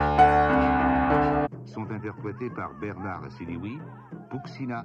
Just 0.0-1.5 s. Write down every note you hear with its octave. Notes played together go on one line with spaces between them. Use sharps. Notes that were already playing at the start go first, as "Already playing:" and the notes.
Already playing: D2
D3 F#5
C2
C2
D3